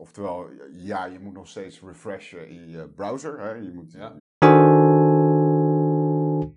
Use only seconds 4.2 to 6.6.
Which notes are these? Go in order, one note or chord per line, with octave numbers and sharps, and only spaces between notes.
D#3 D4 F#4 A4 C5 G#5